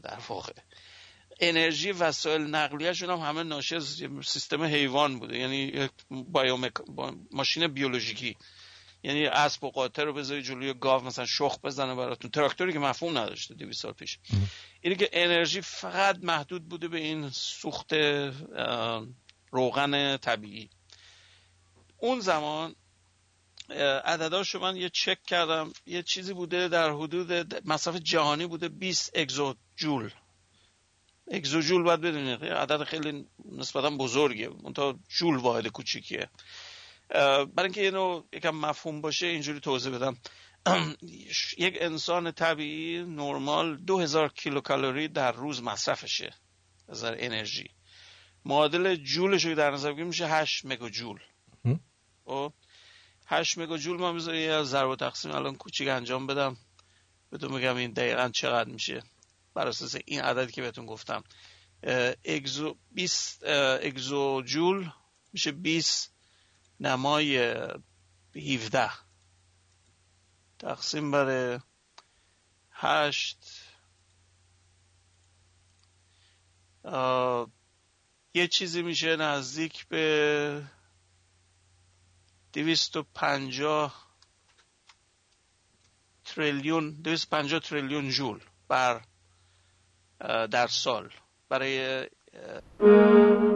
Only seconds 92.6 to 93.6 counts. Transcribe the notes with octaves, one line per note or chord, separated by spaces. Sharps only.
G#3 A#3